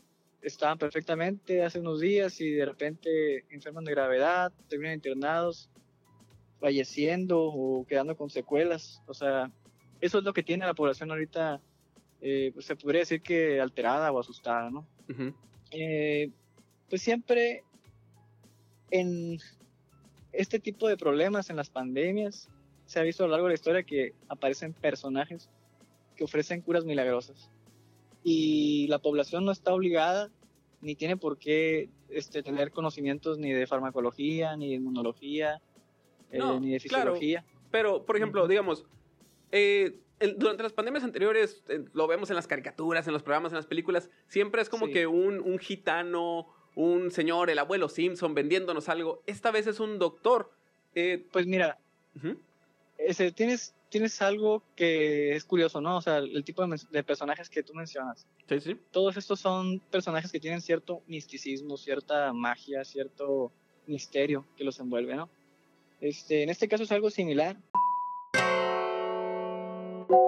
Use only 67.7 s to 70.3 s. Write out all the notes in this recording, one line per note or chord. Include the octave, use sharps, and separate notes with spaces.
B5
F#3 A3 C5 G6
F#4 C5 F#5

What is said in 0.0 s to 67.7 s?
estaban perfectamente hace unos días y de repente enferman de gravedad, terminan internados, falleciendo o quedando con secuelas. O sea, eso es lo que tiene la población ahorita, eh, pues se podría decir que alterada o asustada, ¿no? Eh, pues siempre en este tipo de problemas, en las pandemias, se ha visto a lo largo de la historia que aparecen personajes que ofrecen curas milagrosas. Y la población no está obligada ni tiene por qué este, tener conocimientos ni de farmacología, ni de inmunología, eh, ni de claro. fisiología. Pero, por ejemplo, digamos, eh, el- durante las pandemias anteriores, eh, lo vemos en las caricaturas, en los programas, en las películas, siempre es como Sí. que un, un gitano, un señor, el abuelo Simpson vendiéndonos algo. Esta vez es un doctor. Eh, Pues mira, ese, tienes, tienes algo que es curioso, ¿no? O sea, el tipo de personajes que tú mencionas. Sí, sí. todos estos son personajes que tienen cierto misticismo, cierta magia, cierto misterio que los envuelve, ¿no? Este, en este caso es algo similar.